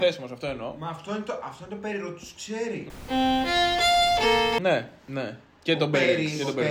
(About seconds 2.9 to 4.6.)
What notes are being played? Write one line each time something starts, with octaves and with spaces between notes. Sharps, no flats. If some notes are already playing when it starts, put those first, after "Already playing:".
C4
F4
F5
A#3 A4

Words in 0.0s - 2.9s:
διαθέσιμος. Αυτό εννοώ. Μα αυτό είναι το, αυτό είναι το περίεργο, του ξέρει.